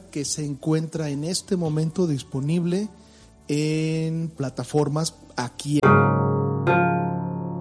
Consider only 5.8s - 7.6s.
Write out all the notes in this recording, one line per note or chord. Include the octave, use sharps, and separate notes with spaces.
G#2 C#3 F#3 A#3
F3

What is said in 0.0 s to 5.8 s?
que se encuentra en este momento disponible en plataformas aquí